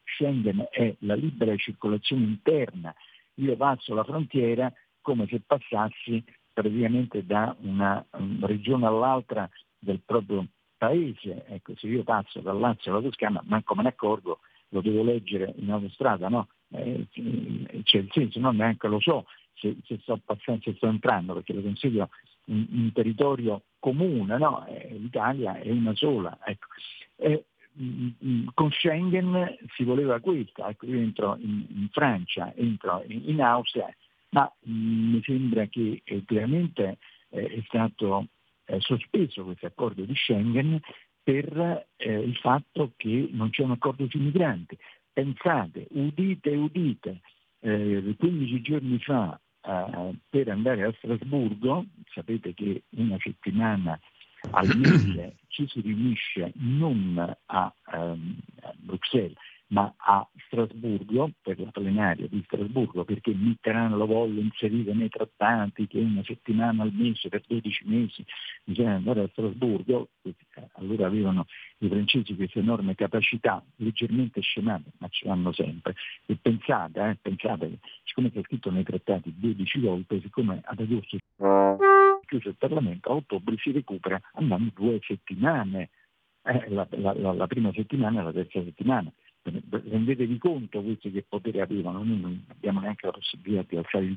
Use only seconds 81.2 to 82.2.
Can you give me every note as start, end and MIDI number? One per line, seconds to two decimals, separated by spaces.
81.42 81.70 43
81.81 82.10 67